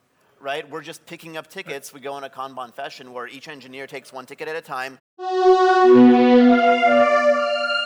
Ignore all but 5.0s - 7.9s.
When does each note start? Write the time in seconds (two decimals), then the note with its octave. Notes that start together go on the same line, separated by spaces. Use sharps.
5.17 F#4
5.82 B3
6.36 F5
6.82 D5
7.32 F6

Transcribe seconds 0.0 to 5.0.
right? We're just picking up tickets. We go in a Kanban fashion where each engineer takes one ticket at a time,